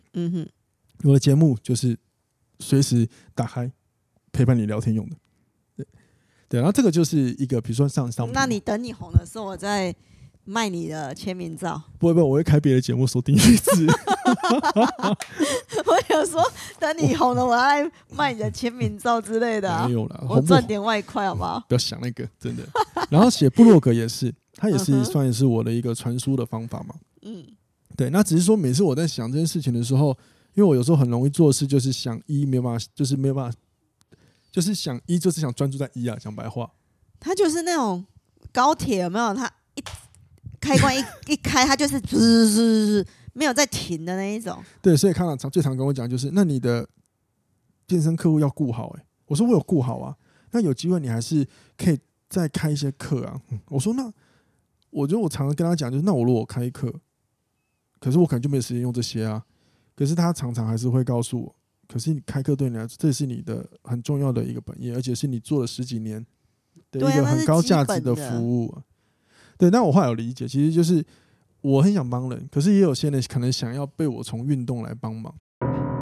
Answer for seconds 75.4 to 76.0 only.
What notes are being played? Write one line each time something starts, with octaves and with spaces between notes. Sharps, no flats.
E1 D2 C3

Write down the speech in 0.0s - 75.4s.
嗯哼，我的节目就是随时打开陪伴你聊天用的。对，对，然后这个就是一个，比如说上上，那你等你红的时候，我再卖你的签名照。不会不会，我会开别的节目收订阅制。我有说等你红了，我要来卖你的签名照之类的，啊。没有了，我赚点外快好不好？不要想那个，真的。然后写部落格也是。它也是算是我的一个传输的方法嘛。嗯，对。那只是说，每次我在想这件事情的时候，因为我有时候很容易做事，就是想一没有办法，就是没有办法，就是想一就是想专注在一啊。讲白话，它就是那种高铁有没有？它一开关一一开，它就是滋滋滋，没有在停的那一种。对，所以康长常最常跟我讲就是，那你的健身客户要顾好哎、欸。我说我有顾好啊，那有机会你还是可以再开一些课啊。我说那。我觉得我常常跟他讲，就是那我如果开课，可是我可能就没有时间用这些啊。可是他常常还是会告诉我，可是你开课对你来说，这是你的很重要的一个本业，而且是你做了十几年的一个很高价值的服务。对，那我后来有理解，其实就是我很想帮人，可是也有些人可能想要被我从运动来帮忙。